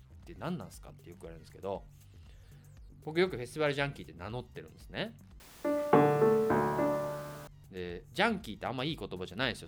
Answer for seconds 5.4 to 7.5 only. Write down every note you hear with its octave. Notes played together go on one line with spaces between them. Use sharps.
D4
D3
A3
D2
D4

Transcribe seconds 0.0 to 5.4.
って何なんすかってよく言われるんですけど僕よくフェスティバルジャンキーって名乗ってるんですね。